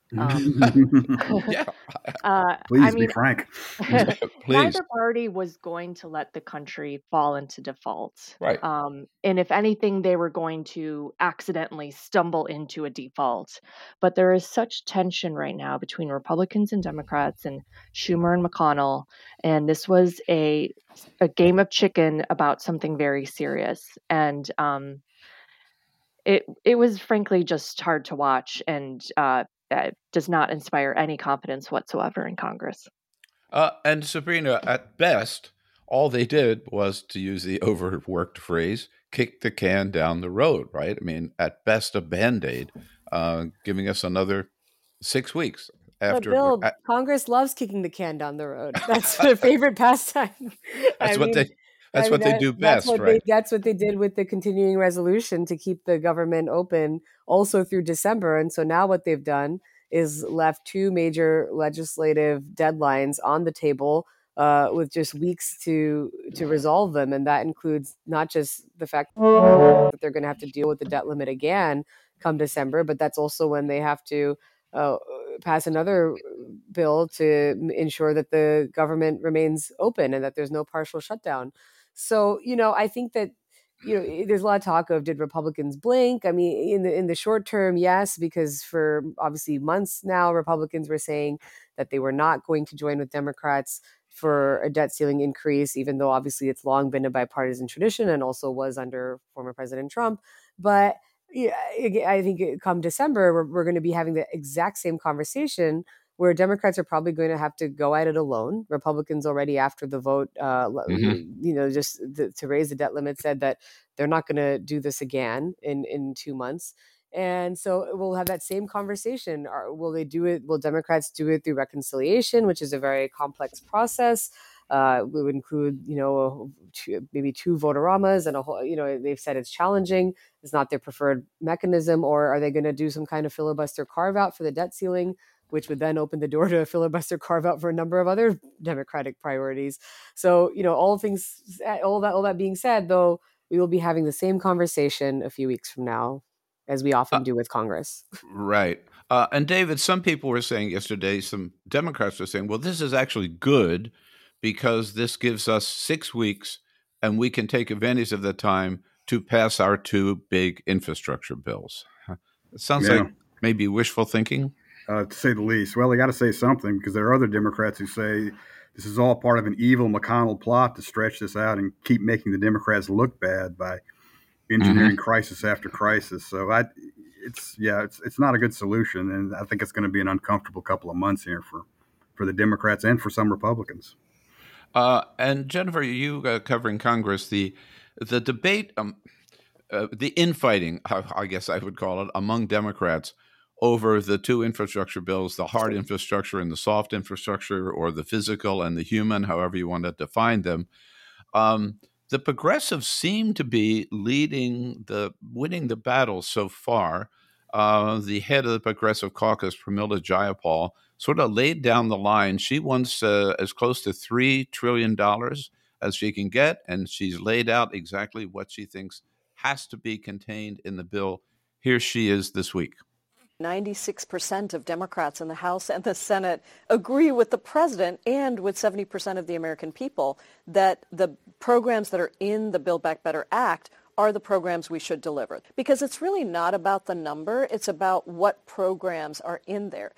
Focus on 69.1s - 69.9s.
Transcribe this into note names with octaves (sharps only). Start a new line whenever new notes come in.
A3
F#3
D3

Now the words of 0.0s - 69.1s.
Um, Yeah, uh, Please I mean, be frank. please. neither party was going to let the country fall into default. Right. Um, and if anything, they were going to accidentally stumble into a default. But there is such tension right now between Republicans and Democrats and Schumer and McConnell. And this was a, a game of chicken about something very serious. And um, it, it was frankly just hard to watch and uh, uh, does not inspire any confidence whatsoever in Congress. Uh, and Sabrina, at best, all they did was to use the overworked phrase, kick the can down the road, right? I mean, at best, a band aid, uh, giving us another six weeks But after. Bill, uh, Congress loves kicking the can down the road. That's their favorite pastime. that's I what mean, they. That's I what mean, they that- do that's best, what right? They, that's what they did with the continuing resolution to keep the government open also through December. And so now what they've done is left two major legislative deadlines on the table uh, with just weeks to to resolve them, and that includes not just the fact